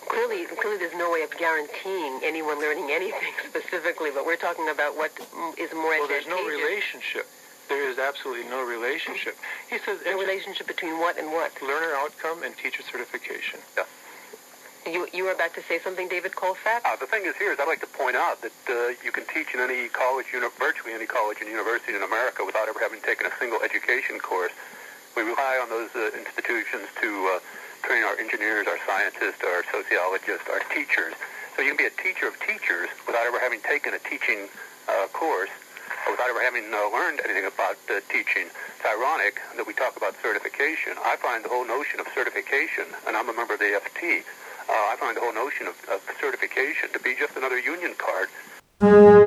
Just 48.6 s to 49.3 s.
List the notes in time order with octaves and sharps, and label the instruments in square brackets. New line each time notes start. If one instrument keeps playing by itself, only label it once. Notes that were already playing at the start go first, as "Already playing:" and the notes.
[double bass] G#3